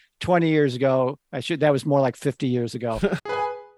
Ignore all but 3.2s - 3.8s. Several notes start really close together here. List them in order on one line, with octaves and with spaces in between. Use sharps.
G#4 B4 G#5